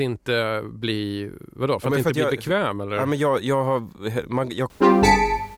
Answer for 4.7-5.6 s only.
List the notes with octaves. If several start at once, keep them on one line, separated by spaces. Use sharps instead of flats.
G3 C4 F4 G4
G1 G#4 A5 B6 C#7 D7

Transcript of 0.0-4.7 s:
inte bli, vadå? För Ja, att för inte att bli jag- bekväm eller? Ja, men jag, jag, har, man, jag